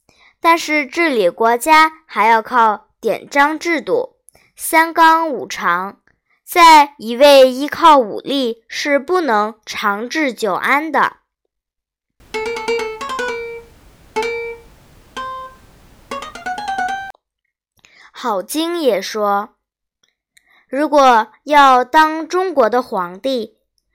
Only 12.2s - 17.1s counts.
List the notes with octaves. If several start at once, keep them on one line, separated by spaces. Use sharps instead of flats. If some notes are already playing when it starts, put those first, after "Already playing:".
A4
A#4
A4
A#4
A4
C#5
C5
B4
A#4
A4
A#4
C5
C#5
D#5
F5
F#5
G#5
G5
F#5
G5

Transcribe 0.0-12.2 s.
但是治理国家还要靠典章制度、三纲五常，在一味依靠武力是不能长治久安的。